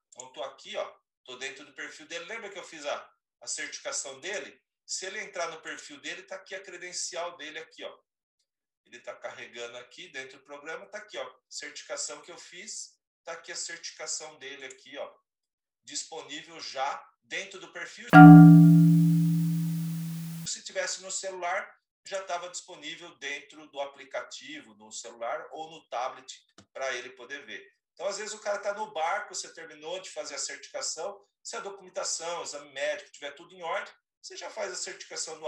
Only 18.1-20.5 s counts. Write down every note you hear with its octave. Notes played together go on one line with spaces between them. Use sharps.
E3 D4 F#5 F6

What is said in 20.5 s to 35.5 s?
Se tivesse no celular, já estava disponível dentro do aplicativo, no celular ou no tablet, para ele poder ver. Então, às vezes, o cara está no barco, você terminou de fazer a certificação, se a documentação, o exame médico tiver tudo em ordem, você já faz a certificação do